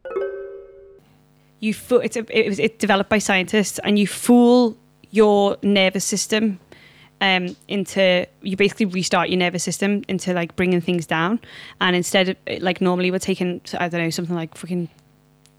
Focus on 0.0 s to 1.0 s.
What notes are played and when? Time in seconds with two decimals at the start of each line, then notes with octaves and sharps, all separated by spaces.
0.05 C5
0.10 A#4
0.16 G4
0.21 C#5